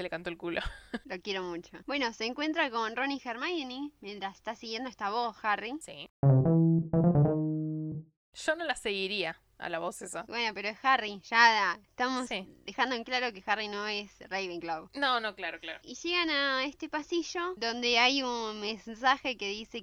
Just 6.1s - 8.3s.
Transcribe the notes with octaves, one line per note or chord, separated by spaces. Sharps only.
C#3
C3
E3
E3
F3
D3
D#3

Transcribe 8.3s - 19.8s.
Yo no la seguiría a la voz esa. Bueno, pero es Harry, ya estamos Sí. dejando en claro que Harry no es Ravenclaw. No, no, claro, claro. Y llegan a este pasillo donde hay un mensaje que dice